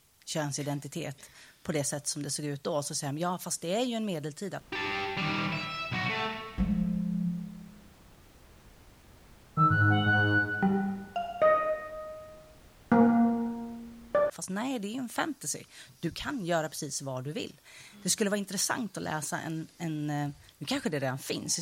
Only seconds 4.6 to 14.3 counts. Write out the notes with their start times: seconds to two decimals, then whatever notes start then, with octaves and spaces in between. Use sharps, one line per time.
4.73 G4 A5
5.17 D#3 G3
5.52 E5
5.92 B1 F#4
6.10 A3
6.58 F3 G#3
9.57 D#3 E6
9.70 G#2 F#6
9.90 F#5
10.06 G#2 F#6
10.62 G3
11.16 F5
11.42 D#5
12.92 A#3
14.15 D5